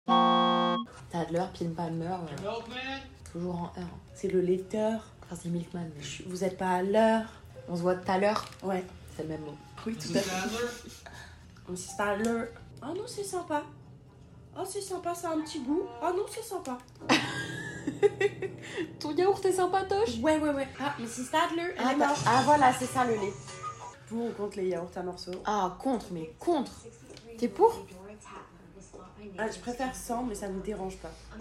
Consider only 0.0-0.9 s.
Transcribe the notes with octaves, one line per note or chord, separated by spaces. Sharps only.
F3 A#3 F#5 G5 A#5 C#6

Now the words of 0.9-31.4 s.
Tadler, Pin Palmer, euh, Milkman. toujours en heure. C'est le lecteur. Enfin, c'est Milkman, mais Je- Vous êtes pas à l'heure. on se voit tout à l'heure. Ouais. C'est le même mot. Oui, tout Mrs. Stadler. Mais c'est Stadler. Ah non, c'est sympa. Oh, c'est sympa, ça a un petit goût. Ah non, c'est sympa. Ton yaourt est sympatoche Ouais, ouais, ouais. Ah, mais c'est Stadler, elle ah, morte. ah, voilà, c'est ça le lait. Pour ou contre les yaourts à morceaux? Ah, contre, mais contre. T'es pour? Ah, je préfère sans, mais ça me dérange pas.